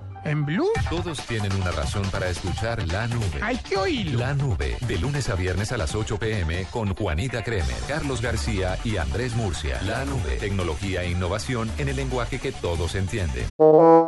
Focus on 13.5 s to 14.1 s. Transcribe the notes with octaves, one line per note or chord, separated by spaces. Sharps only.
D#3
D#3
E3